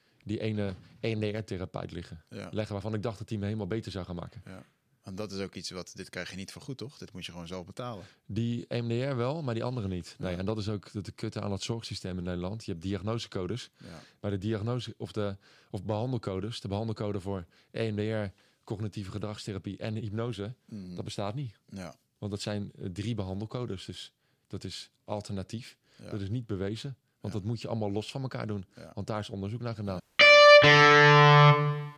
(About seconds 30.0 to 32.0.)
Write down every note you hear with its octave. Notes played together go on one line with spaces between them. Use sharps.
D5
D3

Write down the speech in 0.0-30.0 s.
die ene EMDR-therapeut liggen. Ja. Leggen waarvan ik dacht dat hij me helemaal beter zou gaan maken. Ja. En dat is ook iets wat, dit krijg je niet voor goed, toch? Dit moet je gewoon zelf betalen. Die EMDR wel, maar die andere niet. Nee, Ja. en dat is ook de, de kutte aan het zorgsysteem in Nederland. Je hebt diagnosecodes. Ja, Maar de diagnose of de of behandelcodes, de behandelcode voor EMDR, cognitieve gedragstherapie en hypnose, Mhm. dat bestaat niet. ja. Want dat zijn eh, drie behandelcodes. Dus dat is alternatief. ja. Dat is niet bewezen. Want dat moet je allemaal los van elkaar doen. Ja. Want daar is onderzoek naar gedaan.